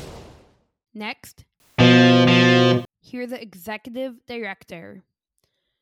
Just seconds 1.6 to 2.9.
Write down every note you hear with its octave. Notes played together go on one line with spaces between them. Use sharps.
B2 F3
F3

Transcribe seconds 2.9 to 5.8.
hear the executive director